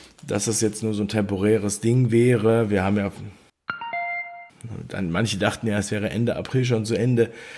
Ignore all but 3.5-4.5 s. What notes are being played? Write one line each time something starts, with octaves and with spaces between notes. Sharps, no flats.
F6
A#5
F5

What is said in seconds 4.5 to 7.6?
dann manche dachten ja, es wäre Ende April schon zu Ende,